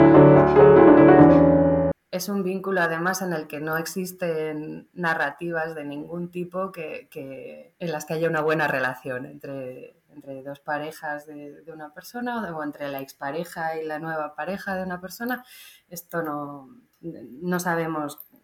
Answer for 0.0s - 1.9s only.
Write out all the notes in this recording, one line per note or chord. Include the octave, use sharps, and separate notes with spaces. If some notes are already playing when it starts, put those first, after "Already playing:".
Already playing: D2 D3 F#3 D4 E4
D3 F#3 D4
D2
D3 F#3 G#4
D2 E4
D4
D3 F#3 E4
F#4
E2 D4
C#4